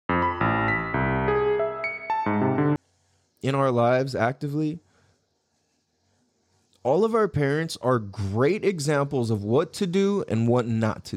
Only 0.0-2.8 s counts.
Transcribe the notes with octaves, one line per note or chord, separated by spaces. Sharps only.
F2
B5
A1
B6
C2
G#4
E5
C#7
A5
G#2
C3
D3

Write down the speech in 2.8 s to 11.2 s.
in our lives actively, all of our parents are great examples of what to do and what not to